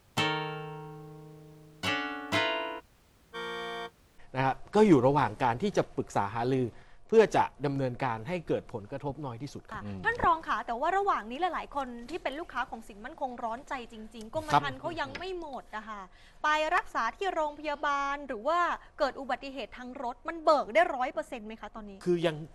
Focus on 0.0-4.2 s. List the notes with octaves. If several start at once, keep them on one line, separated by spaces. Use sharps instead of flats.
D#3 A4 A#4 C#5
C#4 D4 A4 C#5 F#5
E4 F4 A4 B4 A#5
F3 A#3 A#4 C#6 D6 G6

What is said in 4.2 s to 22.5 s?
นะครับก็อยู่ระหว่างการที่จะปรึกษาหารือเพื่อจะดำเนินการให้เกิดผลกระทบน้อยที่สุดครับค่ะท่านรองค่ะแต่ว่าระหว่างนี้หลาย ๆ คนที่เป็นลูกค้าของสินมั่นคงร้อนใจจริง ๆกรมครับธรรม์เขายังไม่หมดนะคะไปรักษาที่โรงพยาบาลหรือว่าเกิดอุบัติเหตุทางรถมันเบิกได้ร้อยเปอร์เซ็นต์ไหมคะตอนนี้ คือยัง